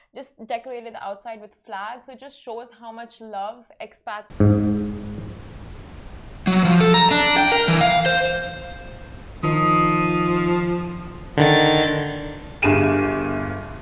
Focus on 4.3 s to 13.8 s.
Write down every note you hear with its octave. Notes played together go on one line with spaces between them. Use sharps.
G#2
F#3
F3
A4
A#5
D4
G5
A#4
E3
F5
C5
D#3 F3 D#4 D#6
D3 D#3 A6
G1 G2 G#4 D#7 E7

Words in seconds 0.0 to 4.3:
just decorated the outside with flags. So it just shows how much love expats